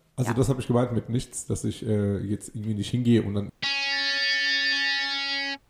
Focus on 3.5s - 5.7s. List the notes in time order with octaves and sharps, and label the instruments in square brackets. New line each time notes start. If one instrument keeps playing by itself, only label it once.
[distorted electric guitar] C#4
[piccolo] A6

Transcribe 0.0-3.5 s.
Also Ja. das habe ich gemeint mit nichts, dass ich äh, jetzt irgendwie nicht hingehe und dann